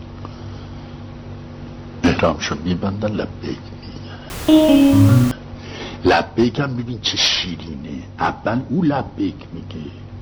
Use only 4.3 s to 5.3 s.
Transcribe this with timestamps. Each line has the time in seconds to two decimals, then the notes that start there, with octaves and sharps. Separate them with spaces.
4.48 D#4
4.69 C#4
4.93 G#2
5.09 B2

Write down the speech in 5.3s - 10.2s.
لبیک هم ببین چه شیرینه. اول او لبیک میگه.